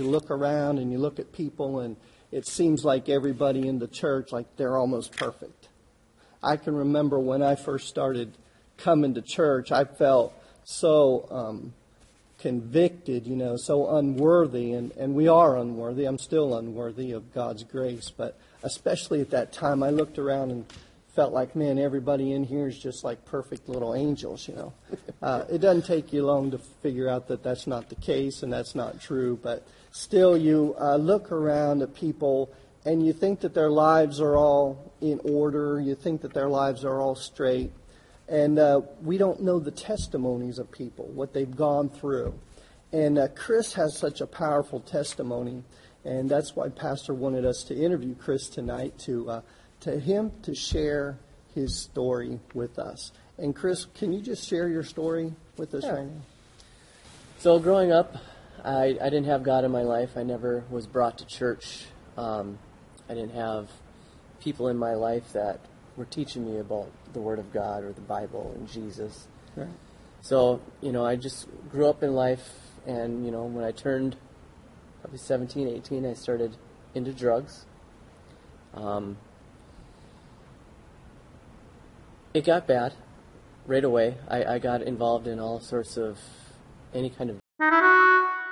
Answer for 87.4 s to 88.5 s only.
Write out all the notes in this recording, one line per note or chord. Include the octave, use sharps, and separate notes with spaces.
D#4
E4
F#4